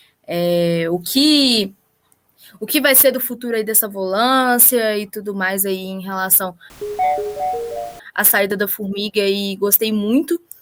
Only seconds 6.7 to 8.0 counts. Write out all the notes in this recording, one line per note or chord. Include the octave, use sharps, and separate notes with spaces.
G#4
D5 F#5
G#4
D5 F#5
A#4
D5 F5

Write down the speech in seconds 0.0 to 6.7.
é, o que o que vai ser do futuro aí dessa volância e tudo mais aí em relação